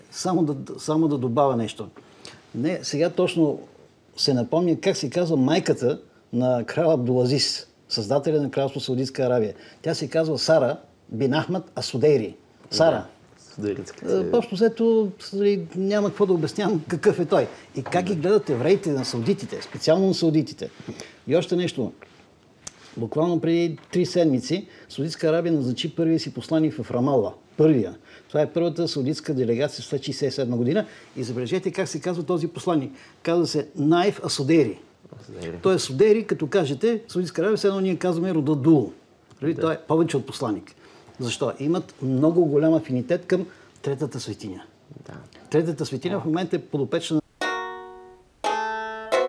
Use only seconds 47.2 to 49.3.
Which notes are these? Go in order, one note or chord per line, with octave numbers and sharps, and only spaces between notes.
A#3 F#4
A3 G#4
B3 F#4 C5 E5